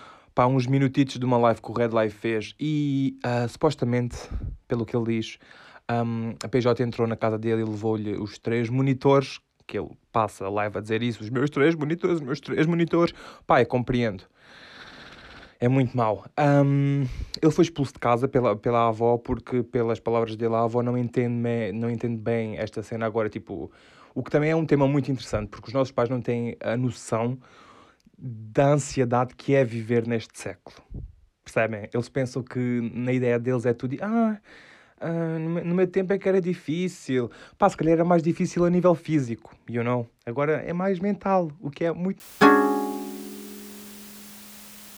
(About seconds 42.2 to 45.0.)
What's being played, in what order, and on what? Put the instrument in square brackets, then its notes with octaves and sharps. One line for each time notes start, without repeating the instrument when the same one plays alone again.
[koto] G#3 C#4 D4 F#4 G#4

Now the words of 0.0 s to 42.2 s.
pá, uns minutitos de uma live que o Red Live fez e uh, supostamente, pelo que ele diz, um, a PJ entrou na casa dele e levou-lhe os três monitores, que ele passa a live a dizer isso, os meus três monitores, os meus três monitores. Pá, eu compreendo. É muito mau. Um, ele foi expulso de casa pela, pela avó porque, pelas palavras dele, a avó não entende, não entende bem esta cena agora. Tipo, o que também é um tema muito interessante, porque os nossos pais não têm a noção da ansiedade que é viver neste século. Percebem? Eles pensam que na ideia deles é tudo. Ah, ah, no meu tempo é que era difícil. Pá, se calhar era mais difícil a nível físico, you know? Agora é mais mental, o que é muito